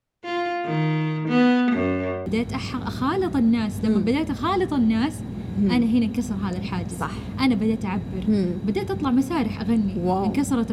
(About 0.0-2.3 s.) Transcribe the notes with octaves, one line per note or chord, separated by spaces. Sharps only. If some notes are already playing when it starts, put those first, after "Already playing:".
F4
D#3
B3
F#2